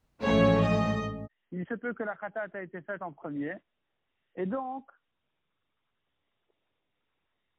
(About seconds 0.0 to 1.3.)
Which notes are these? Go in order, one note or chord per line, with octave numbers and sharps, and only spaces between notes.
A1 G#2 F3 A3 C#4 C#5
D#5